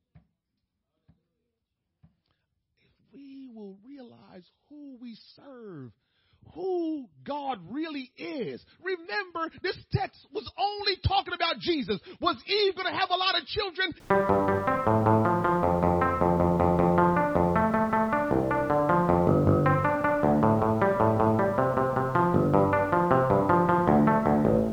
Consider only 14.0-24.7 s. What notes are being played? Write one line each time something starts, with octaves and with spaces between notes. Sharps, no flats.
G3
G2
G3
C4
A2
A2
F3
F3
F2
F2
C4
F2
F2
F2
F2
F3
D4
F2
A3
A3
A3
D4
C2
D4
D3
F3
F2
G1
G1
C4
D4
D4
D2
A2
A2
G3
A2
A2
G3
C3
C3
C3
F3
G1
G2
D4
F3
C3
G2
F3
F3
D2
A3
D2
A1